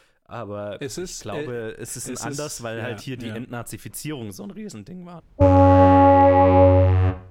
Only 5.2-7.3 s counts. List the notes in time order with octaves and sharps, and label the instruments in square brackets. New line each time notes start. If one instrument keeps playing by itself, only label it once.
[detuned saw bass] F#2 [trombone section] C#4